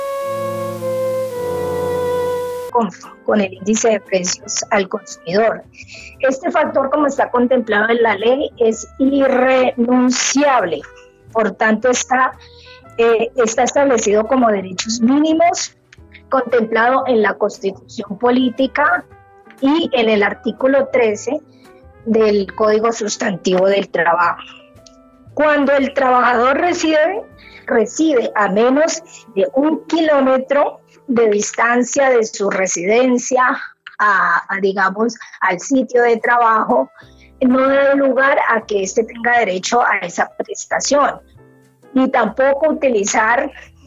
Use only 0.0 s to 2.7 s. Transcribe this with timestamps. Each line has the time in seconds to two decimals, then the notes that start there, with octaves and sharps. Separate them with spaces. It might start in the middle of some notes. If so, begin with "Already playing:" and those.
Already playing: C#5
0.24 A2 F3
0.79 C5
1.33 F#2 D3 F3 B4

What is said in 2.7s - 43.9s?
con, con, el índice de precios al consumidor. Este factor, como está contemplado en la ley, es irrenunciable. Por tanto, está, eh, está establecido como derechos mínimos, contemplado en la Constitución Política y en el artículo 13 del Código Sustantivo del Trabajo. Cuando el trabajador reside reside a menos de un kilómetro de distancia de su residencia a, digamos, al sitio de trabajo, no da lugar a que éste tenga derecho a esa prestación, ni tampoco utilizar